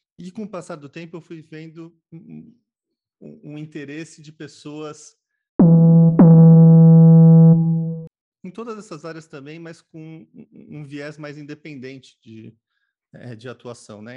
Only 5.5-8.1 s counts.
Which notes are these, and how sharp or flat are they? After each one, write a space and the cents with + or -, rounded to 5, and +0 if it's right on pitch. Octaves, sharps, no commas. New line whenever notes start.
E3 +5
E3 -15